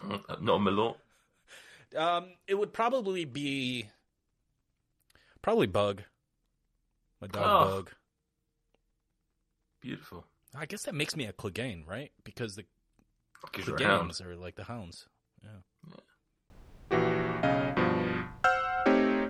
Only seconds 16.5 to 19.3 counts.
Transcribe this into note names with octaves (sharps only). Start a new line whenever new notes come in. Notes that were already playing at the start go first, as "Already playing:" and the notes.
A#1 E3 F#4 G4
B1 C#3 C#4 D#5 F5
G2 B2 F3
C5 F#5 E6 F6 G6
A3 C4 D#4 G4 C#5